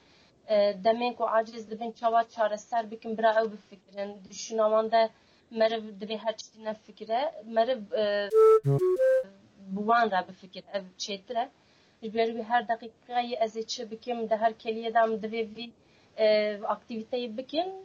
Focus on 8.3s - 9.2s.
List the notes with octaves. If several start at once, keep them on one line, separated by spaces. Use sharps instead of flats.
A4
C#3
F#4
C5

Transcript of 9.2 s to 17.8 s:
bi wan re bifikir ev çêtir e ji ber wî her deqîqeyê ez ê çi bikim di her keliyê de em divê vî aktivîteyê bikin